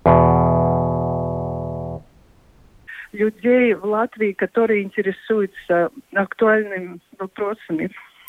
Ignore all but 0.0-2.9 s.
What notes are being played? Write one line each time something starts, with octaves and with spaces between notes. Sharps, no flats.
E2 B2